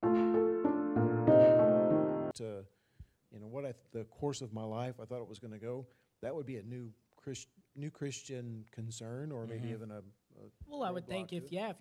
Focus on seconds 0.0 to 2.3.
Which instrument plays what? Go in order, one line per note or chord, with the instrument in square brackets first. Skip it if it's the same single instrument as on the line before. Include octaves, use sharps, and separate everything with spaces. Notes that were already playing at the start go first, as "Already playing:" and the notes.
[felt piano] A3 [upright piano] F4
[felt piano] A4
D4
A#2
[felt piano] C3 [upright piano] D#4
[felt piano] A3
D#3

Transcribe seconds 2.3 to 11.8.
to you know what I, the course of my life I thought it was going to go? That would be a new Christ, new Christian concern, or maybe mm-hmm. even a, a Well, I would think if it. yeah, if